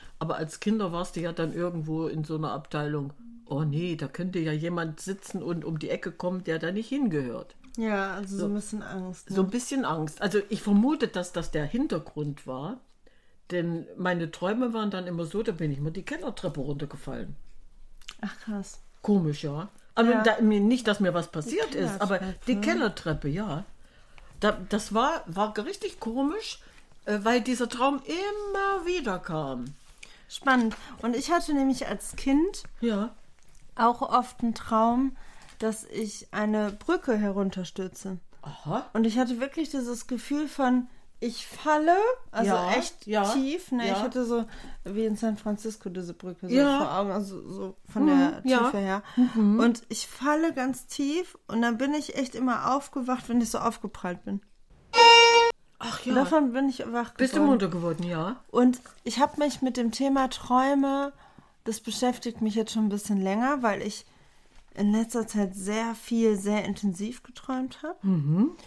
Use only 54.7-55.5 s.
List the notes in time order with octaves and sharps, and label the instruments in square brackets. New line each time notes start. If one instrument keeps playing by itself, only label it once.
[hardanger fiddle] A#4